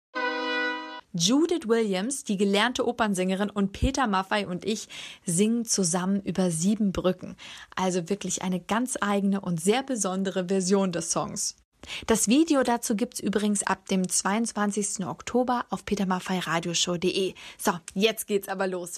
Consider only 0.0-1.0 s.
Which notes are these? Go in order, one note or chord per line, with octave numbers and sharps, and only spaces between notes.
C4 D#4 B4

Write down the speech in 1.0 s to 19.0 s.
Judith Williams, die gelernte Opernsängerin und Peter Maffei und ich singen zusammen über sieben Brücken. Also wirklich eine ganz eigene und sehr besondere Version des Songs. Das Video dazu gibt's übrigens ab dem 22. Oktober auf petermaffeiradioshow.de. So, jetzt geht's aber los.